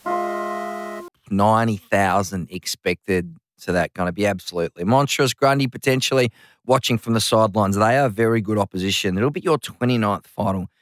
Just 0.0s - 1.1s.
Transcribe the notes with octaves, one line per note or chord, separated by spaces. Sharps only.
G#3 F4 D#5 E5 C6